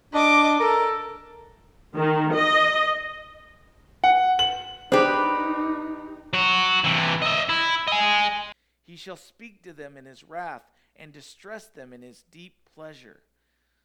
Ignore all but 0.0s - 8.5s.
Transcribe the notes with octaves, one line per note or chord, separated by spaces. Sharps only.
D4 D#5 D6
A4 A#4
D#3
D#5
F#5
F#7
D4 D#4 G4 G#4 B4 C5
F#3 F#4
C3 E3
D#5 E5
E4
D#5 G#5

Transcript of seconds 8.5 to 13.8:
He shall speak to them in his wrath and distress them in his deep pleasure.